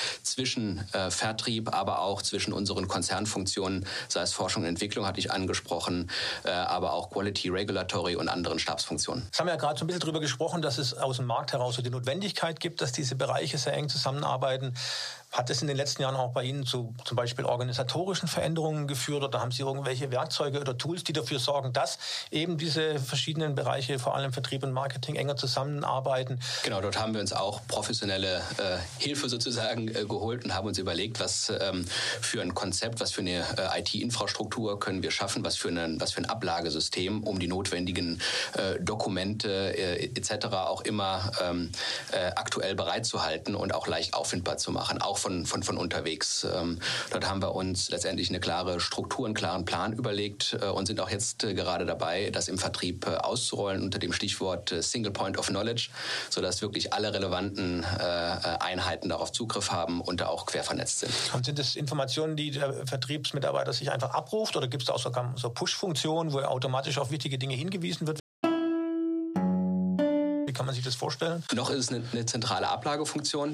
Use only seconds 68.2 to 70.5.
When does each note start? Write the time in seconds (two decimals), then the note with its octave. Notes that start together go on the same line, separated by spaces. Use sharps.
68.44 E4
69.36 F#2
69.99 D4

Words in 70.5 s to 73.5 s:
Wie kann man sich das vorstellen? Noch ist es eine, eine zentrale Ablagefunktion.